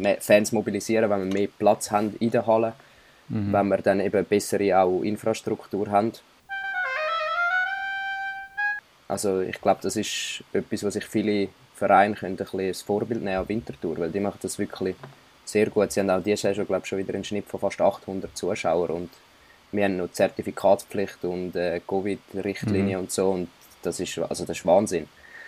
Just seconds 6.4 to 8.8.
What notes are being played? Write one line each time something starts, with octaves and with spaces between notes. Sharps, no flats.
G5
G5
F#5
C5
D#5
E5
D#5
E5
F5
F#5
G5
G#5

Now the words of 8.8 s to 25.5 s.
Also ich glaube, das ist etwas, was sich viele Vereine können ein bisschen als Vorbild nehmen an Winterthur, weil die machen das wirklich sehr gut. Sie haben auch diese Saison, glaube ich, schon wieder einen Schnitt von fast 800 Zuschauern und wir haben noch Zertifikatspflicht und äh, Covid-Richtlinie mhm. und so und das ist, also das ist Wahnsinn.